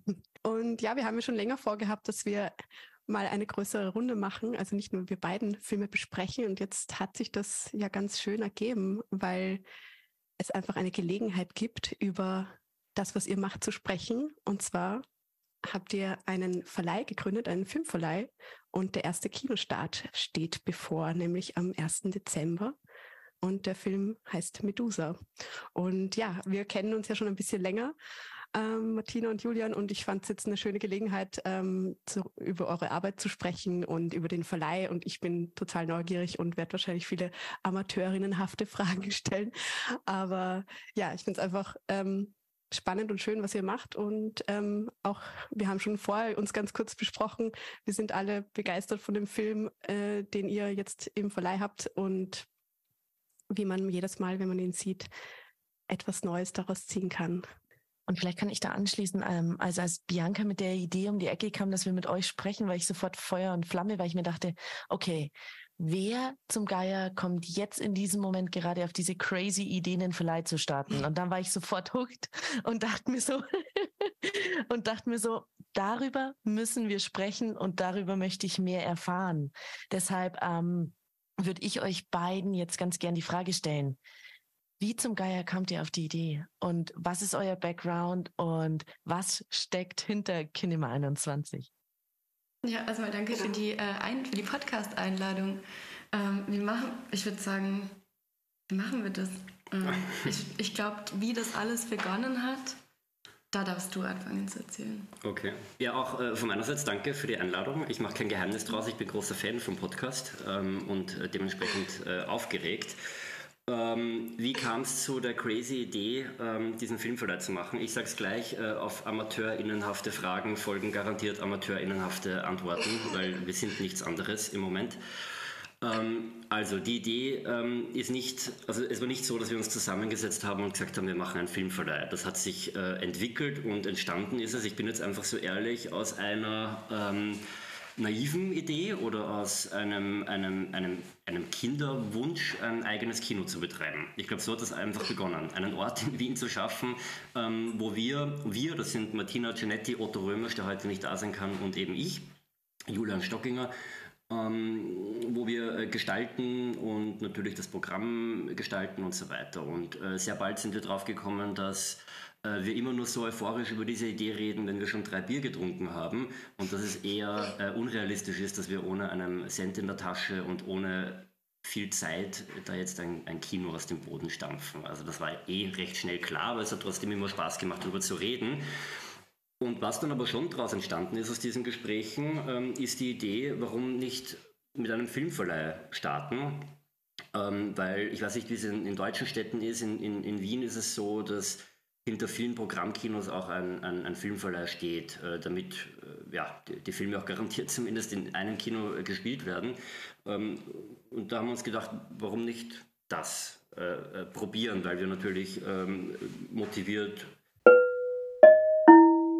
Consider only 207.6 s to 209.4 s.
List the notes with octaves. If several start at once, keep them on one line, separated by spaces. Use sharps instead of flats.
B4
D#5
E4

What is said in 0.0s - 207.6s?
Und ja, wir haben ja schon länger vorgehabt, dass wir mal eine größere Runde machen, also nicht nur wir beiden Filme besprechen. Und jetzt hat sich das ja ganz schön ergeben, weil es einfach eine Gelegenheit gibt, über das, was ihr macht, zu sprechen. Und zwar habt ihr einen Verleih gegründet, einen Filmverleih. Und der erste Kinostart steht bevor, nämlich am 1. Dezember. Und der Film heißt Medusa. Und ja, wir kennen uns ja schon ein bisschen länger, ähm, Martina und Julian. Und ich fand es jetzt eine schöne Gelegenheit, ähm, zu, über eure Arbeit zu sprechen und über den Verleih. Und ich bin total neugierig und werde wahrscheinlich viele amateurinnenhafte Fragen stellen. Aber ja, ich finde es einfach ähm, spannend und schön, was ihr macht. Und ähm, auch, wir haben schon vorher uns ganz kurz besprochen, wir sind alle begeistert von dem Film, äh, den ihr jetzt im Verleih habt und wie man jedes Mal, wenn man ihn sieht, etwas Neues daraus ziehen kann. Und vielleicht kann ich da anschließen, ähm, also als Bianca mit der Idee um die Ecke kam, dass wir mit euch sprechen, war ich sofort Feuer und Flamme, weil ich mir dachte, okay, wer zum Geier kommt jetzt in diesem Moment gerade auf diese crazy Idee, einen Verleih zu starten? Und dann war ich sofort hooked und dachte mir so, und dachte mir so, darüber müssen wir sprechen und darüber möchte ich mehr erfahren. Deshalb ähm, würde ich euch beiden jetzt ganz gern die Frage stellen. Wie zum Geier kamt ihr auf die Idee? Und was ist euer Background? Und was steckt hinter Kinema 21? Ja, erstmal danke für die, äh, Ein für die Podcast-Einladung. Ähm, wie machen, ich würde sagen, wie machen wir das? Ähm, ich ich glaube, wie das alles begonnen hat, da darfst du anfangen zu erzählen. Okay. Ja, auch äh, von meiner Seite danke für die Einladung. Ich mache kein Geheimnis draus, ich bin großer Fan vom Podcast ähm, und äh, dementsprechend äh, aufgeregt. Ähm, wie kam es zu der crazy Idee, ähm, diesen Filmverleih zu machen? Ich sage es gleich, äh, auf amateurinnenhafte Fragen folgen garantiert amateurinnenhafte Antworten, weil wir sind nichts anderes im Moment. Ähm, also die Idee ähm, ist nicht, also es war nicht so, dass wir uns zusammengesetzt haben und gesagt haben, wir machen einen Filmverleih. Das hat sich äh, entwickelt und entstanden ist es. Ich bin jetzt einfach so ehrlich aus einer ähm, naiven Idee oder aus einem, einem, einem, einem Kinderwunsch, ein eigenes Kino zu betreiben. Ich glaube, so hat das einfach begonnen. Einen Ort in Wien zu schaffen, ähm, wo wir, wir, das sind Martina Giannetti, Otto Römisch, der heute nicht da sein kann, und eben ich, Julian Stockinger, ähm, wo wir äh, gestalten und natürlich das Programm gestalten und so weiter. Und äh, sehr bald sind wir drauf gekommen, dass wir immer nur so euphorisch über diese Idee reden, wenn wir schon drei Bier getrunken haben und dass es eher äh, unrealistisch ist, dass wir ohne einen Cent in der Tasche und ohne viel Zeit da jetzt ein, ein, Kino aus dem Boden stampfen. Also das war eh recht schnell klar, aber es hat trotzdem immer Spaß gemacht, darüber zu reden. Und was dann aber schon daraus entstanden ist aus diesen Gesprächen, ähm, ist die Idee, warum nicht mit einem Filmverleih starten. Ähm, weil ich weiß nicht, wie es in, in deutschen Städten ist. In, in, in Wien ist es so, dass hinter vielen Programmkinos auch ein, ein, ein Filmverleih steht, äh, damit äh, ja, die, die, Filme auch garantiert zumindest in einem Kino äh, gespielt werden. Ähm, und da haben wir uns gedacht, warum nicht das äh, äh, probieren, weil wir natürlich ähm, motiviert